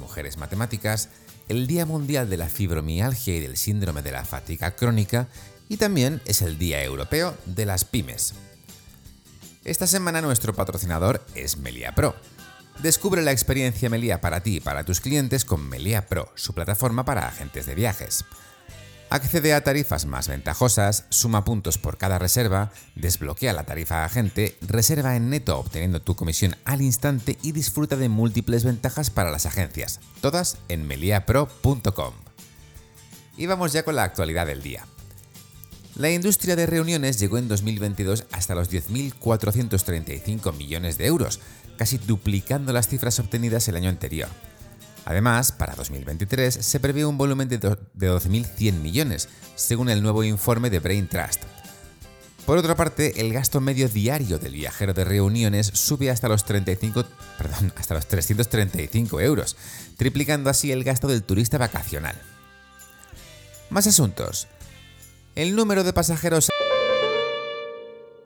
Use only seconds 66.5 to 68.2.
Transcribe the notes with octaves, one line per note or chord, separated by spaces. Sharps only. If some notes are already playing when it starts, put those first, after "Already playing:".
Already playing: D5
C#5
C5
B4
C5
A4
A#4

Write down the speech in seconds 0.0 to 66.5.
Mujeres Matemáticas, el Día Mundial de la Fibromialgia y del Síndrome de la Fatiga Crónica y también es el Día Europeo de las Pymes. Esta semana nuestro patrocinador es Melia Pro. Descubre la experiencia Melia para ti y para tus clientes con Melia Pro, su plataforma para agentes de viajes. Accede a tarifas más ventajosas, suma puntos por cada reserva, desbloquea la tarifa agente, reserva en neto obteniendo tu comisión al instante y disfruta de múltiples ventajas para las agencias, todas en meliapro.com. Y vamos ya con la actualidad del día. La industria de reuniones llegó en 2022 hasta los 10.435 millones de euros, casi duplicando las cifras obtenidas el año anterior. Además, para 2023 se prevé un volumen de 12.100 millones, según el nuevo informe de Brain Trust. Por otra parte, el gasto medio diario del viajero de reuniones sube hasta los, 35, perdón, hasta los 335 euros, triplicando así el gasto del turista vacacional. Más asuntos. El número de pasajeros